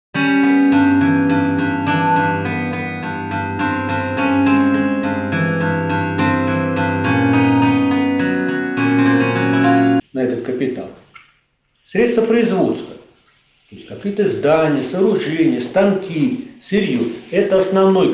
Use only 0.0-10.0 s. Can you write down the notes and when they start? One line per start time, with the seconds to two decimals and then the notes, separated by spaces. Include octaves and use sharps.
0.14 G3 C#4
0.43 B3
0.72 G2
1.01 E3
1.29 G2
1.58 G2
1.86 E3 D4
2.16 G2
2.45 B3
2.73 B3
3.02 G2
3.31 G2
3.59 G2 C4
3.89 G2 C4
4.17 G2 C#4
4.46 G#3 C4
4.74 G#3
5.03 G2
5.32 E3
5.61 G2
5.89 G2
6.18 G2 C4
6.47 E3
6.76 G2
7.04 A#2 C#4
7.33 B3 D#4
7.62 B3 D#4
7.91 B3
8.19 F#3
8.48 F#3
8.77 A#2 C#4
8.98 C4
9.05 A#2
9.20 C#4
9.35 F#3
9.53 E4
9.64 F#3 F4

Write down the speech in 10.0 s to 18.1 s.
на этот капитал? Средства производства. То есть какие-то здания, сооружения, станки, сырье. Это основной